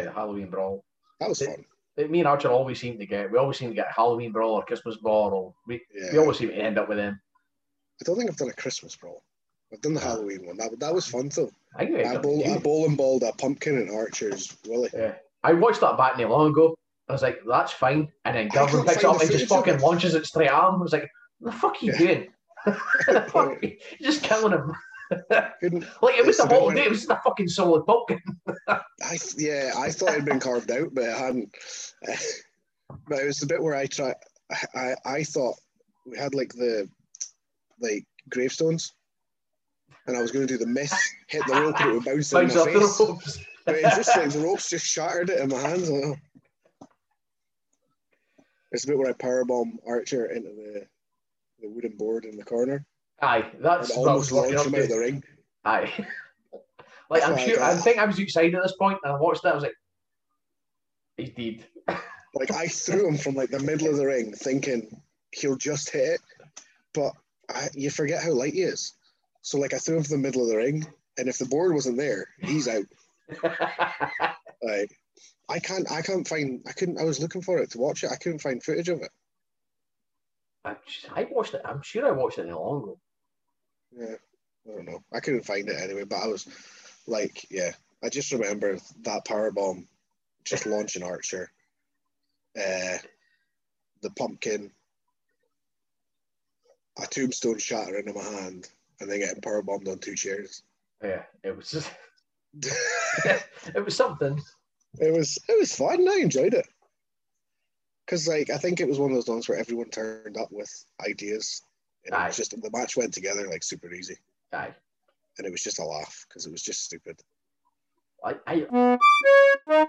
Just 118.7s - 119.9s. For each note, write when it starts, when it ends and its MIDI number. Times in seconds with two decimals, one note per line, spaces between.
118.73 118.94 59
119.01 119.20 86
119.25 119.54 73
119.69 119.83 63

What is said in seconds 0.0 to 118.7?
the Halloween brawl. that was fun. Me and Archer always seem to get. We always seem to get Halloween brawl or Christmas brawl. Or we, Yeah, we always seem to end up with them. I don't think I've done a Christmas brawl. I've done the Halloween one. That that was fun though. I I bowl, I you. bowling balled a pumpkin and Archer's Willie. Yeah. I watched that back not long ago. I was like, that's fine. And then Gavin picks it up and just fucking launches it straight at him. I was like, the fuck are you Yeah. doing? Fuck, You're just killing him. Couldn't Like, it was the whole day. It was just a fucking solid pumpkin. I yeah, I thought it had been carved out, but it hadn't. But it was the bit where I try. I I thought we had like the like gravestones, and I was going to do the miss, hit the rope, and it would bounce in Bounce my off the face. ropes. But it's just like the ropes just shattered it in my hands. It's a bit where I powerbomb Archer into the the wooden board in the corner Aye, that's what I almost was walking launch up him out of to. the ring. Aye. like, I'm sure, I think I was outside at this point and I watched that. I was like, he's dead. Like I threw him from like the middle of the ring, thinking he'll just hit it, but I, you forget how light he is. So like I threw him from the middle of the ring, and if the board wasn't there, he's out. Like I can't, I can't find, I couldn't. I was looking for it to watch it. I couldn't find footage of it. I, I watched it. I'm sure I watched it long ago. Yeah, I don't know. I couldn't find it anyway. But I was like, yeah, I just remember that power bomb, just launching Archer, uh, the pumpkin, a tombstone shattering in my hand, and then getting power bombed on two chairs. Yeah, it was just, it it was something. It was it was fun. I enjoyed it because like I think it was one of those ones where everyone turned up with ideas, and it was just the match went together like super easy, Aye. and it was just a laugh because it was just stupid. I, I,